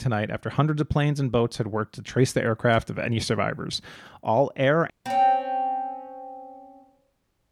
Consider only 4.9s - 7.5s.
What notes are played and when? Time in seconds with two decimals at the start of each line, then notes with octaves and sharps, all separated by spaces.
5.06 C4 C#4